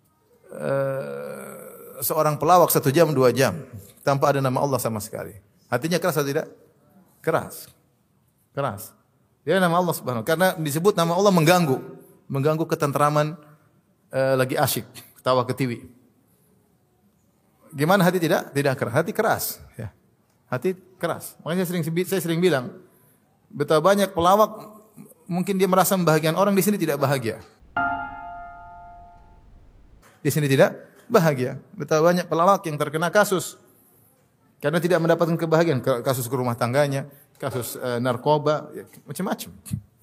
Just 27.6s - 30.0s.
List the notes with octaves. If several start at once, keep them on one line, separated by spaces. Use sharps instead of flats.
F5 G#5 A5 D#6 F6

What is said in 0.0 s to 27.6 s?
uh, seorang pelawak satu jam dua jam tanpa ada nama Allah sama sekali. Hatinya keras atau tidak? Keras. Keras. Dia nama Allah Subhanahu karena disebut nama Allah mengganggu, mengganggu ketentraman uh, lagi asyik, ketawa ketiwi. Gimana hati tidak? Tidak keras. Hati keras, ya. Hati keras. Makanya saya sering saya sering bilang, betapa banyak pelawak mungkin dia merasa membahagiakan orang di sini tidak bahagia.